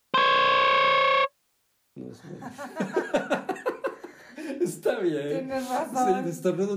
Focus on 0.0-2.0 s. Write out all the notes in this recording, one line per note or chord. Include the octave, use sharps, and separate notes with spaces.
C5 C#5